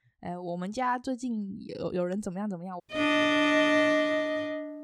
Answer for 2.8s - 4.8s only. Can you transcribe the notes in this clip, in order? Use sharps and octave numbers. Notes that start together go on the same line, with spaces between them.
D4 D#5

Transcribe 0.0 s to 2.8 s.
哎，我们家最近有有人怎么样怎么样？